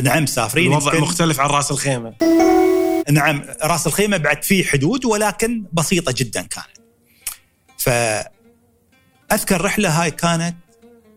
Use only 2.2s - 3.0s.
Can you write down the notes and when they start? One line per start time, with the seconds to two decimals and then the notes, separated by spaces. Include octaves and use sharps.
2.21 E4
2.39 F#4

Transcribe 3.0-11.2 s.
نعم راس الخيمة بعد في حدود ولكن بسيطة جدا كانت. ف أذكر الرحله هاي كانت